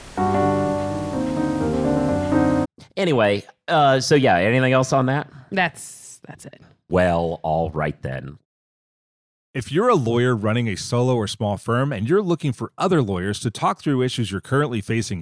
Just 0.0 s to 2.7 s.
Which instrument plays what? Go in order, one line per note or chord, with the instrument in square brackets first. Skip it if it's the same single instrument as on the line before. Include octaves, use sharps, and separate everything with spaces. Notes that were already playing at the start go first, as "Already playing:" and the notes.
[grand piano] G2 F#4
G4
D4 F#4
D3
G2
D#3
D#2 C4 D#4
D3 C4 D#4
D#2 G4 A#4
C4
D3 D4
C4
F#2 D4
D3 C4 D#4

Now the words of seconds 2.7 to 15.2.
Anyway, uh, so yeah, anything else on that? That's that's it. Well, all right then. If you're a lawyer running a solo or small firm and you're looking for other lawyers to talk through issues you're currently facing